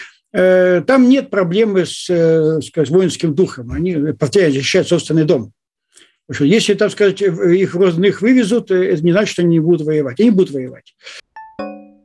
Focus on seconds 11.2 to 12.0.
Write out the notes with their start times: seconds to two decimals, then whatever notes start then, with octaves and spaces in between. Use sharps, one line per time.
11.36 A5
11.59 G#3 D4 C5 C#5 F#5 D#7